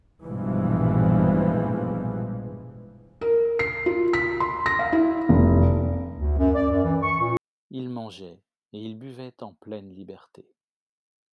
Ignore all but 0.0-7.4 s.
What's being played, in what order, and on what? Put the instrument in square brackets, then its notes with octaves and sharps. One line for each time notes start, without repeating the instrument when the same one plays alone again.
[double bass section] A#1 G2 B2 E3 F3 G#3
[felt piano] A#4
C7
F4
B6
C6
A#6
F5
E4
F1
[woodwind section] D2
F#2
D5
F#2
E3
C#6
A#2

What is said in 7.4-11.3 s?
ils mangeaient et ils buvaient en pleine liberté.